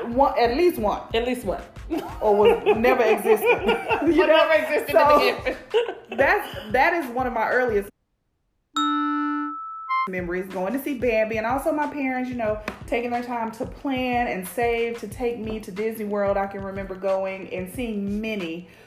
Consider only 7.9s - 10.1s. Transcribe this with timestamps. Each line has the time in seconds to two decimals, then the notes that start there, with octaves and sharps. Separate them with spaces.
8.76 D4 E6
9.90 C6